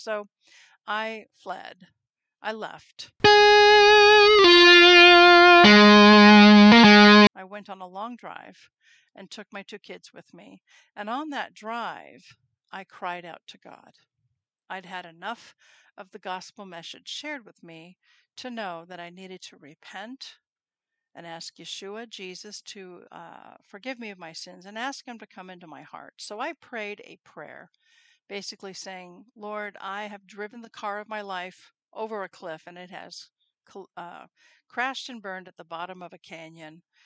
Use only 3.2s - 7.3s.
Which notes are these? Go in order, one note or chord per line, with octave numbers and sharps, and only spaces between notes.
G#4
G4
F4
G#3
A#3
G#3